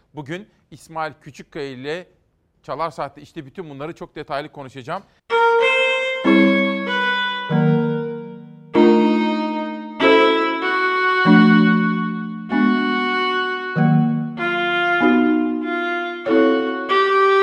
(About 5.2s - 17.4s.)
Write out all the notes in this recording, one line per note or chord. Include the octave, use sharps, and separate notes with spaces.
A#4
C5
G3 C4 E4 G#4 C#5
B4
D#3 F#3 A#3 A#4
A3 D4 D#4 F4 A#4
C#4 E4 F#4 A4 C5
F#4
F3 A3 D4
G#3 B3 D4 F#4
D#3 F#3 A#3
F4
B3 D#4 F#4
F4
C4 E4 F#4 A4 C#5
G4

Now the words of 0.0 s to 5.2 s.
Bugün İsmail Küçükkaya ile Çalar Saat'te işte bütün bunları çok detaylı konuşacağım.